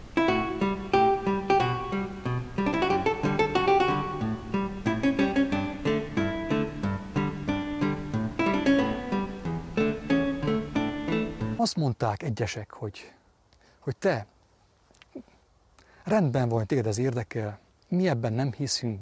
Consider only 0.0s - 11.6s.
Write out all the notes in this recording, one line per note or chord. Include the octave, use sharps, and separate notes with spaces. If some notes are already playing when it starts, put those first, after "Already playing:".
E4
A2 F#4
G3
A2 G4
G3
G4
B2 F#4
G3
B2
G3
D4
E4
F#4
F#2 G4
A4
D3 G3
A4
F#2 F#4
G4
F#4
D3 G3
A2
G3
A2 E4
C#4
G3 C#4
C#4
G2 D4
D3 A3
G2 E4
D3 A3
G2
D3 G3
G2 D4
D3 G3
A2
E4
G3
D4
C#4
A2 B3
G3
E2
D3 A3
E2 C#4
D3 A3
A2 D4
E3 A3
A2